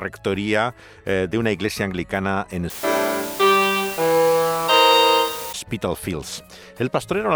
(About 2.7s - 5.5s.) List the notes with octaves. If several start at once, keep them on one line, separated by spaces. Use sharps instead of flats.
A2 C3 G3 D4 E4
G3 G4
E3
E3 A#4 C5 D#5 A#5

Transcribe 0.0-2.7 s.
rectoría de una iglesia anglicana en